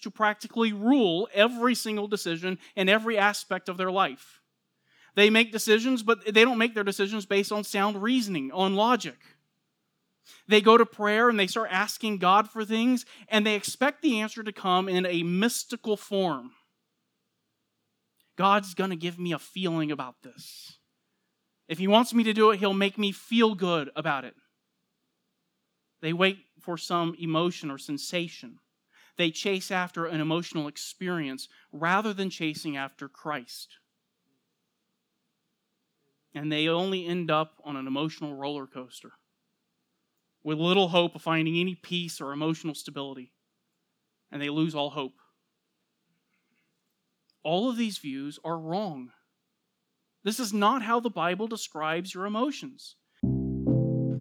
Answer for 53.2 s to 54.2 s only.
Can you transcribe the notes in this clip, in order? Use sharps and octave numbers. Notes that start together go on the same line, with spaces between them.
C2
C3 E3 A3 C4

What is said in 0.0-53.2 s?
to practically rule every single decision and every aspect of their life. They make decisions, but they don't make their decisions based on sound reasoning, on logic. They go to prayer and they start asking God for things, and they expect the answer to come in a mystical form. God's going to give me a feeling about this. If He wants me to do it, He'll make me feel good about it. They wait for some emotion or sensation. They chase after an emotional experience rather than chasing after Christ. And they only end up on an emotional roller coaster with little hope of finding any peace or emotional stability. And they lose all hope. All of these views are wrong. This is not how the Bible describes your emotions